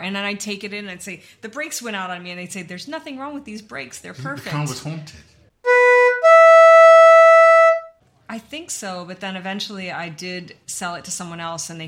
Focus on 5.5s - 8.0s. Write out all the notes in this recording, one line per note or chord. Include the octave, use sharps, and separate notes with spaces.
B4
E5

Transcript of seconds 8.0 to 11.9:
I think so, but then eventually I did sell it to someone else and they